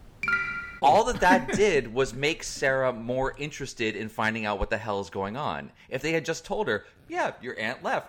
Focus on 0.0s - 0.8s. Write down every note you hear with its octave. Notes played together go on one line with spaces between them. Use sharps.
F6 B6 D7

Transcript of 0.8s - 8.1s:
all that that did was make Sarah more interested in finding out what the hell is going on. If they had just told her, "Yeah, your aunt left.